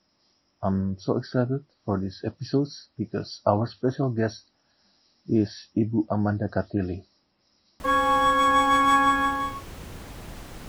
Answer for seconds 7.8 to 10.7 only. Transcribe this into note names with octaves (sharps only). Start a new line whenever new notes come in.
C4 C#4 G#5 C#6